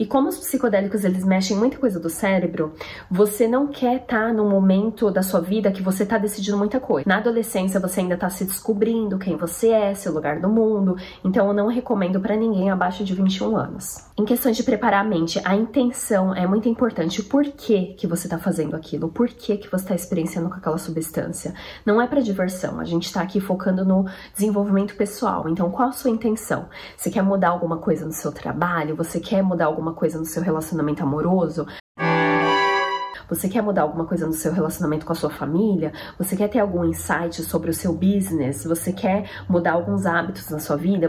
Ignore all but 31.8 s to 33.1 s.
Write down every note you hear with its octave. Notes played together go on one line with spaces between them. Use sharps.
E3 D4 G4 C#5
B5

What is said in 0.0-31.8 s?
como os psicodélicos eles mexem muita coisa do cérebro, você não quer estar no momento da sua vida que você está decidindo muita coisa. Na adolescência você ainda está se descobrindo quem você é, seu lugar no mundo, então eu não recomendo para ninguém abaixo de 21 anos. Em questões de preparar a mente, a intenção é muito importante. O porquê que você está fazendo aquilo, o porquê que você está experienciando com aquela substância. Não é para diversão, a gente está aqui focando no desenvolvimento pessoal. Então, qual a sua intenção? Você quer mudar alguma coisa no seu trabalho? Você quer mudar alguma coisa no seu relacionamento amoroso?